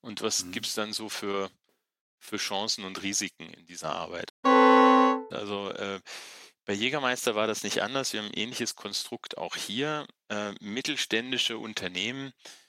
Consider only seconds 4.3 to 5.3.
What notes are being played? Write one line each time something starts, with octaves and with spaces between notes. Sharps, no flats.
C4 A4 B4 C#5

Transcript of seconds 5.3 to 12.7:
Also äh, bei Jägermeister war das nicht anders. Wir haben ein ähnliches Konstrukt auch hier. Äh, mittelständische Unternehmen,